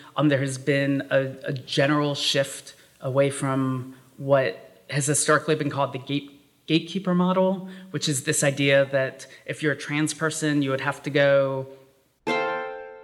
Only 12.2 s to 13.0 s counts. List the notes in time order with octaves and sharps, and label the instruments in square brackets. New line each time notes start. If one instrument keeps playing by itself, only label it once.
[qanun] A4 C5 F5 G5